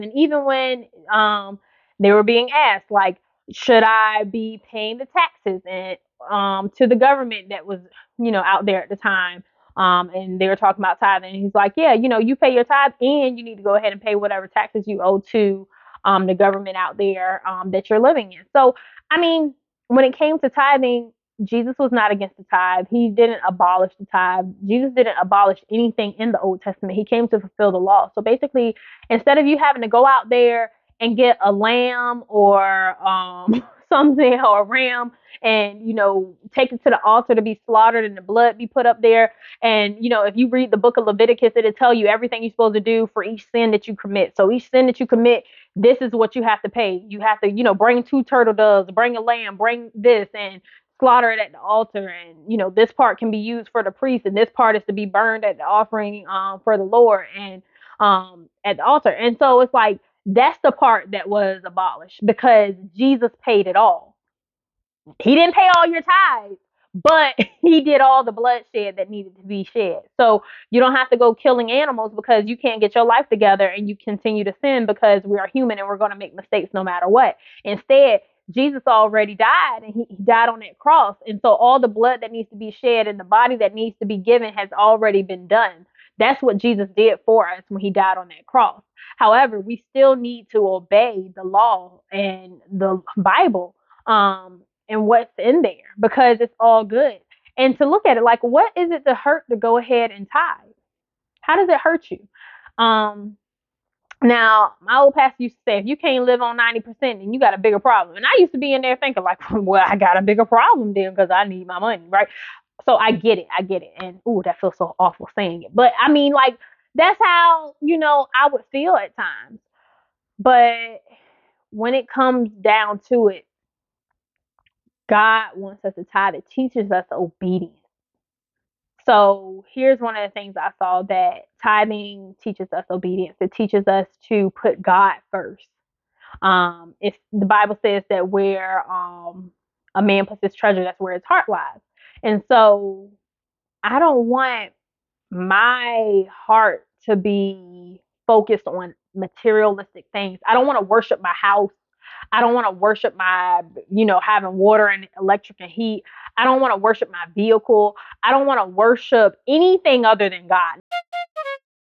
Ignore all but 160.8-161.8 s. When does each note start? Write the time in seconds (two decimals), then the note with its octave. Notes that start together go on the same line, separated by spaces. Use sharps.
160.92 F5
161.13 F5
161.36 D#5
161.44 C#5